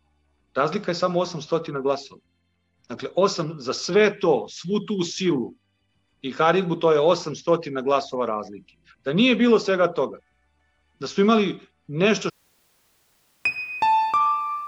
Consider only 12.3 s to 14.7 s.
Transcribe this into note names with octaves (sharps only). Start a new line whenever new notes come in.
D#7
A5
D6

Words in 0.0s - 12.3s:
Razlika je samo 800 glasova. Dakle, 8 za sve to, svu tu silu i Haridbu, to je 800 glasova razlike. Da nije bilo svega toga, da su imali nešto